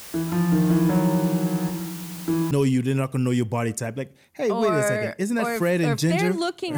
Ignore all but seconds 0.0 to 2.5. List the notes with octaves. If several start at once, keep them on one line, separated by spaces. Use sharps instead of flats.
E3
F3
D#3
E3
F#3
E3